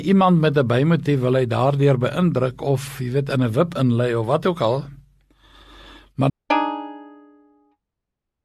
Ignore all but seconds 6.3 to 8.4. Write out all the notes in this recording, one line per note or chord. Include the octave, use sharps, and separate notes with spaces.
D4 D#4 G#4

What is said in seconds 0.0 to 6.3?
iemand met 'n bymotief wil hy daardeur beïndruk of jy weet in 'n wip inlei of wat ook al. Maar